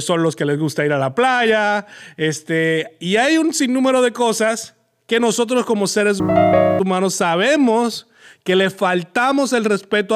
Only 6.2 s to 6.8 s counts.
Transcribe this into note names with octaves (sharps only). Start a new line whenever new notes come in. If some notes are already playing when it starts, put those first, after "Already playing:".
Already playing: G#2 D#3 F#3
E5
D#5 F5
C#5 D#5